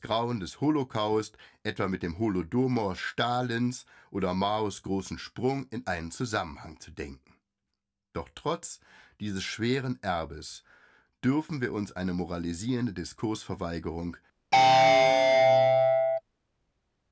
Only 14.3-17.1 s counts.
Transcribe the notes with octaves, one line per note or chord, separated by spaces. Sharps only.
E5 G5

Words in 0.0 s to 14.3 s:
Grauen des Holocaust etwa mit dem Holodomor Stalins oder Maos großen Sprung in einen Zusammenhang zu denken. Doch trotz dieses schweren Erbes dürfen wir uns eine moralisierende Diskursverweigerung